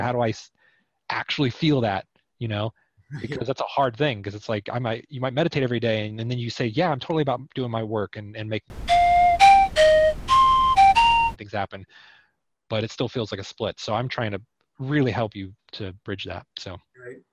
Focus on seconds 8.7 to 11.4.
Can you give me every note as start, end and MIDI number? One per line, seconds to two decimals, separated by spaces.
8.89 9.35 77
9.40 9.63 79
9.77 10.08 75
10.29 10.73 84
10.76 10.91 79
10.95 11.27 82